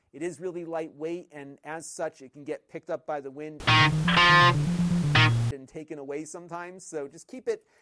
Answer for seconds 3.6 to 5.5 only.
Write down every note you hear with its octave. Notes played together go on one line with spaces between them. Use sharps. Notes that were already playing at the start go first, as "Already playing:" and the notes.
A#2 D#3
D3
D#3
F3
F3
D#3
C3
D3
F3
F3
F3
D3
A#2 D#3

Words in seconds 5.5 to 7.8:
and taken away sometimes. So just keep it,